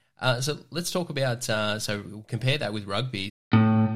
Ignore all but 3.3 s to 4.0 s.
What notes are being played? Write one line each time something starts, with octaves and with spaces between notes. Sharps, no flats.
A2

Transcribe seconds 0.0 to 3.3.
Uh, so let's talk about uh, so compare that with rugby.